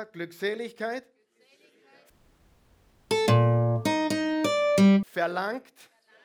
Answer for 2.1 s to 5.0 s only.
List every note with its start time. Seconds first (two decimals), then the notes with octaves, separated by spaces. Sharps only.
3.11 A4
3.28 A#2
3.85 D#4
4.10 D#4
4.44 D5
4.78 G3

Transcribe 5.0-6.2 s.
verlangt